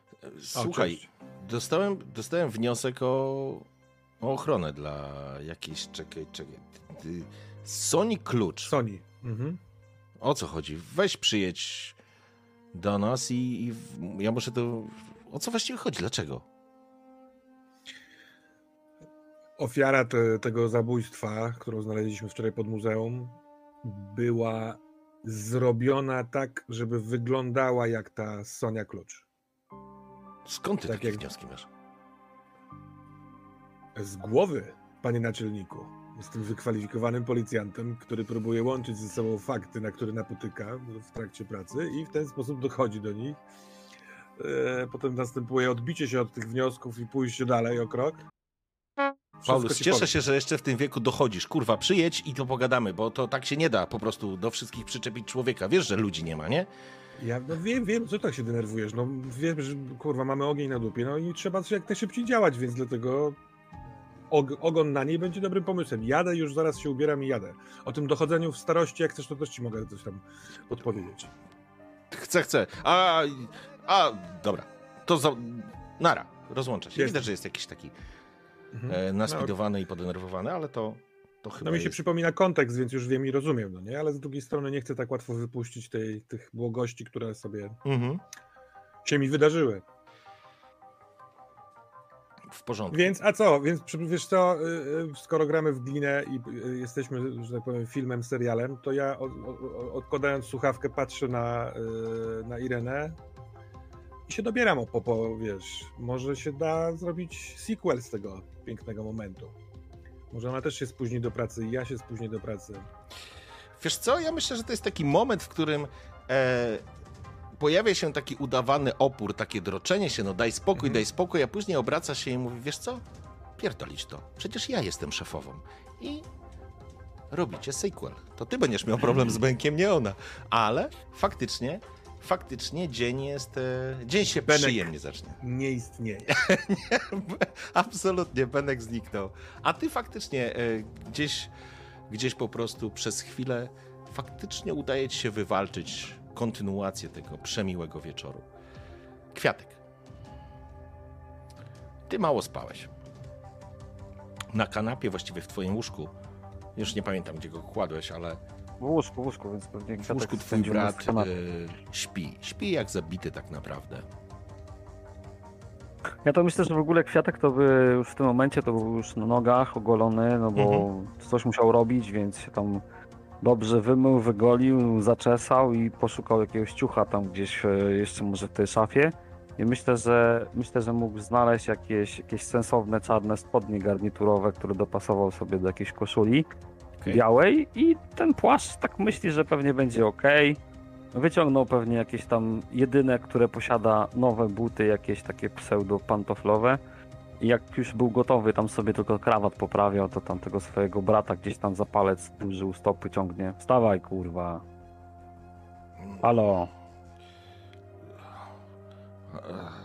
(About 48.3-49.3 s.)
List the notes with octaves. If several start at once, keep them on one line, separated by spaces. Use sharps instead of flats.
C#4